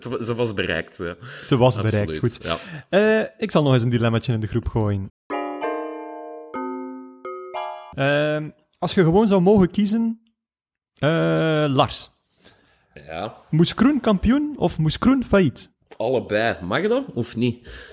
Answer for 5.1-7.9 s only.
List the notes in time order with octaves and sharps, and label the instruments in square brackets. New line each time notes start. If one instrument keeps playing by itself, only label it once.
[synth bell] D4 F#4 C#5 D5 F5 G#5
D#4 A#4 D#5 F5 A5
C4 F#4
F#4
D#5 F5 G#5 A5 B5 D6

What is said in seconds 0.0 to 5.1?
ze was bereikt. Ja. Ze was Absoluut, bereikt, goed. Ja. Uh, ik zal nog eens een dilemmaatje in de groep gooien.